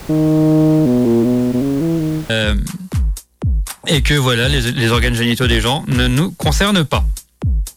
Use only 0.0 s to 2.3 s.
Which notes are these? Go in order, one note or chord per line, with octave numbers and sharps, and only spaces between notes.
D#3
B2
A#2
B2
B2
C#3
E3
D#3